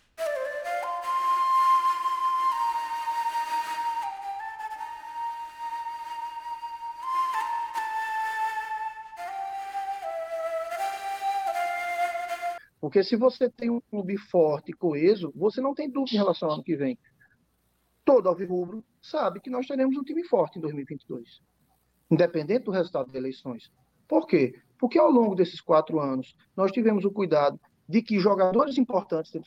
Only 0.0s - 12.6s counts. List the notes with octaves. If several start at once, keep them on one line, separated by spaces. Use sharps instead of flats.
E5
D5
C5
D5
F5
C6
C6
A#5
G5
G5
A5
A5
A5
A#5
C6
A5
A#5
A#5
A5
F5
G5
E5
F5
G5
E5
F5
F5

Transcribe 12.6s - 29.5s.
Porque se você tem um clube forte, coeso, você não tem dúvida em relação ao ano que vem. Todo alvirrubro sabe que nós teremos um time forte em 2022, independente do resultado das eleições. Por quê? Porque ao longo desses quatro anos, nós tivemos o cuidado de que jogadores importantes dentro